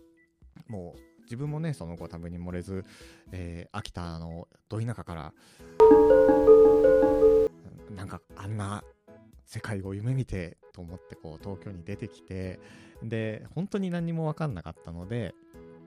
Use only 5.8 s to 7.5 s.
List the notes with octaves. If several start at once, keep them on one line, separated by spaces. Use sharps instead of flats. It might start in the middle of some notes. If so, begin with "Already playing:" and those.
Already playing: A4 A#5
D4
C5
D4
A4
D4
C5
D4
A4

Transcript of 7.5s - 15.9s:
なんかあんな世界を夢見てと思ってこう東京に出てきて、で、本当に何もわかんなかったので、